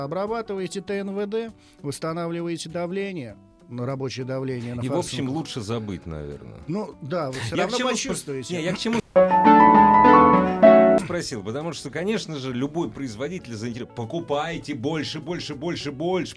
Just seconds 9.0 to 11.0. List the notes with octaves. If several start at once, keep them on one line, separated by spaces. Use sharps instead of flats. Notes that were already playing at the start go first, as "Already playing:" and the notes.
F#3 C#5
A5
A3 D4 A4 A5
B5
G#3 A5
B5
B3 D4 A4
C#6
F#3
A3 C#4 F#4 E5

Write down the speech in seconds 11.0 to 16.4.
спросил? Потому что, конечно же, любой производитель заинтересован. Покупайте больше, больше, больше, больше,